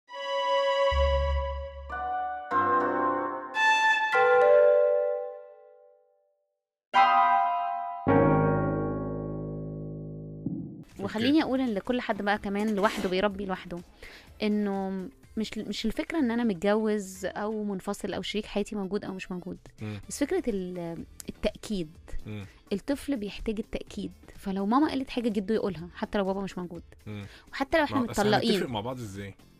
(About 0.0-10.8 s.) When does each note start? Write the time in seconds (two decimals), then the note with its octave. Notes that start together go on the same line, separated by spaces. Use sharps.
0.11 C#5 B5
0.92 C#2
1.89 D5 F#5
2.51 G2 C4 F4 C5
2.80 C3 F#4
3.56 A5
4.12 A4 B4 G5 C6 F6 B6
4.42 D5
6.94 F5 G5 B5 C6 D#6 E6
8.07 G#1 C#4 A#4 G5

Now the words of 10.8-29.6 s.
وخليني أقول ان لكل حد بقى كمان لوحده بيربي لوحده إنه مش مش الفكرة إن أنا متجوز أو منفصل أو شريك حياتي موجود أو مش موجود مم. بس فكرة ال- التأكيد مم. الطفل بيحتاج التأكيد فلو ماما قالت حاجة جده يقولها حتى لو بابا مش موجود مم. وحتى لو إحنا متطلقين مع بعض إزاي